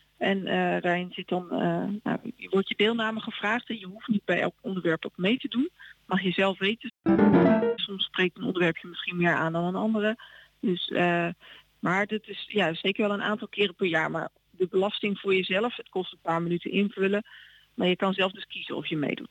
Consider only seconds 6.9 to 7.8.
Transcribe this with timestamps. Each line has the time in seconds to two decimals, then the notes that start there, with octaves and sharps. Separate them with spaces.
7.06 G3 E4
7.18 G#3 A#3 D4 G4 A4
7.32 F3 C#4 E4 F4 A#4
7.45 A3 A#3 E5
7.62 A#4